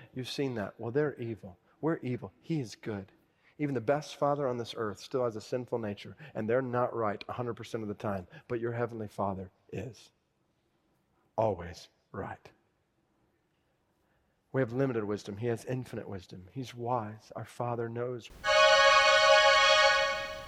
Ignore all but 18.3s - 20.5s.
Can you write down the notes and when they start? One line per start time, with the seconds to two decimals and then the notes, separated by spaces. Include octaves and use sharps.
18.42 C#5 D#5 G#5 C#6 F#6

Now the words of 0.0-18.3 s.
You've seen that. Well, they're evil. We're evil. He is good. Even the best father on this earth still has a sinful nature, and they're not right 100% of the time, but your heavenly father is. Always right. We have limited wisdom. He has infinite wisdom. He's wise. Our Father knows